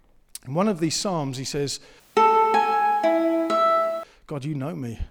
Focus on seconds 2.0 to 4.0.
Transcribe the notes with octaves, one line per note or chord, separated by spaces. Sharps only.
A4
G#5
E4
E5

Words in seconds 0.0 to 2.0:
In one of these Psalms, he says,